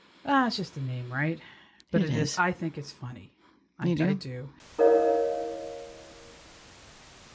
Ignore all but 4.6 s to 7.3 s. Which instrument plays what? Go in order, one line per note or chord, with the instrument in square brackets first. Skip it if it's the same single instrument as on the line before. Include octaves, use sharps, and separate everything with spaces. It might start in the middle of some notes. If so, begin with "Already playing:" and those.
[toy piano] E4 A#4 C#5 D#5 F5